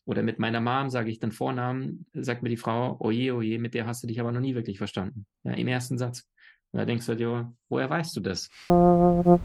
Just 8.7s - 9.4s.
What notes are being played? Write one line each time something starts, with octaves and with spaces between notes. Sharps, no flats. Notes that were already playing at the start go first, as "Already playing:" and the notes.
Already playing: F3
F3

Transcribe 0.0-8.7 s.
oder mit meiner Mom sage ich dann Vornamen, sagt mir die Frau, oje, oje, mit der hast du dich aber noch nie wirklich verstanden. Ja, im ersten Satz. Und da denkst du dir, woher weißt du das?